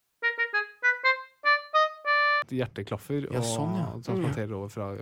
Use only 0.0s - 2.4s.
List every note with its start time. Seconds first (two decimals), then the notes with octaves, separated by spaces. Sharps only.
0.23 A#4
0.38 A#4
0.54 G#4
0.84 B4
1.04 C5
1.45 D5
1.75 D#5
2.06 D5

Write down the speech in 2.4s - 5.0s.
hjerteklaffer Ja, sånn, ja. og transplanterer over fra,